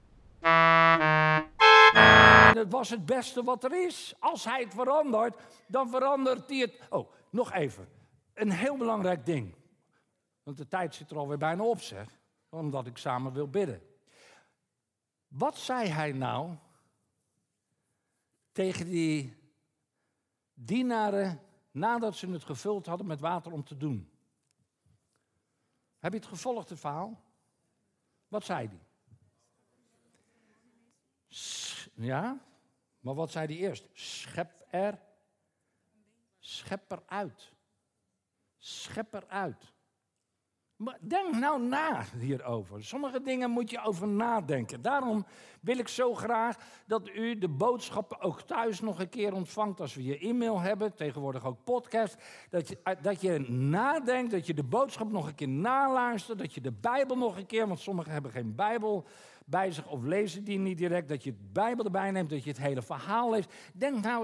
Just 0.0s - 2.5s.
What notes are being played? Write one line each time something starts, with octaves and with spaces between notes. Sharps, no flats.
E3
D#3
A4 C5 G#5 C6
E2 A2 D#5 G#6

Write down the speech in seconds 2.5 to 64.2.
het was het beste wat er is. Als hij het verandert, dan verandert hij het. Oh, nog even. Een heel belangrijk ding. Want de tijd zit er alweer bijna op, zeg omdat ik samen wil bidden. Wat zei hij nou tegen die dienaren nadat ze het gevuld hadden met water om te doen? Heb je het gevolgd, het verhaal? Wat zei hij? Ja, maar wat zei hij eerst? Schep er, schep er uit. Schep er uit. Maar denk nou na hierover. Sommige dingen moet je over nadenken. Daarom wil ik zo graag dat u de boodschappen ook thuis nog een keer ontvangt. Als we je e-mail hebben, tegenwoordig ook podcast. Dat je, eh, dat je nadenkt, dat je de boodschap nog een keer naluistert. Dat je de Bijbel nog een keer, want sommigen hebben geen Bijbel bij zich of lezen die niet direct. Dat je het Bijbel erbij neemt, dat je het hele verhaal leest. Denk nou